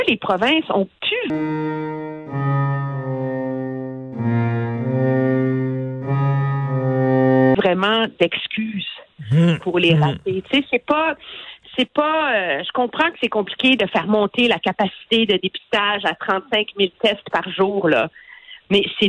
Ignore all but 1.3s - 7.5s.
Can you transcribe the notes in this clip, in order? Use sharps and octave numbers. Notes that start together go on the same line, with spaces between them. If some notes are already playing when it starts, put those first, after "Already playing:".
Already playing: D#3
C#3
C3
A#2
C3
C#3
C3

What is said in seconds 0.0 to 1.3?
les provinces ont plus